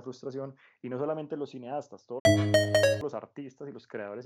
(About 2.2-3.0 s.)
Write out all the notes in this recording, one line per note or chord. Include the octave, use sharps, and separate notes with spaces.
G#2 E5
D#5
D#5
C#5